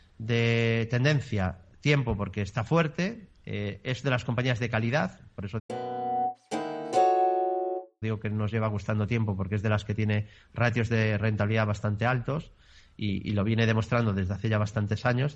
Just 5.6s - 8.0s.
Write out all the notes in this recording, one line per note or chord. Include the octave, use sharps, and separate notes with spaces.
F#2 B2 A#3 B3
D3 D#3 G#3 A#3 D#4 E4
F4 F#4 A4 A#4 C#5 D#5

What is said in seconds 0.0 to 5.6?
de tendencia tiempo porque está fuerte, eh, es de las compañías de calidad, por eso